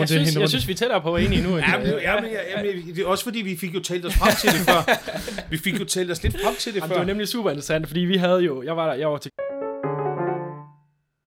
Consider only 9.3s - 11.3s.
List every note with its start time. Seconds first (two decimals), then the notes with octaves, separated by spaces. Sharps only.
9.39 C#5
9.49 C#4
9.61 A4
9.83 D3 G#4
9.99 G#4
10.06 F#4
10.17 F3 F4
10.27 F#4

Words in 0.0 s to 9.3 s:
Jeg synes, jeg synes, vi er tættere på enige nu. Ja, men, ja, men, ja, men, det er også fordi, vi fik jo talt os frem til det før. Vi fik jo talt os lidt frem til det Jamen, før. Det var nemlig super interessant, fordi vi havde jo, jeg var, der, jeg var til